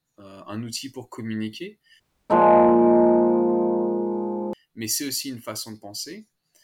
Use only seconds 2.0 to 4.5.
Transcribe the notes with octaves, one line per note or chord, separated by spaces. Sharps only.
A#2 F3 G#3 D#4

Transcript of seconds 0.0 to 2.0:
euh, un outil pour communiquer,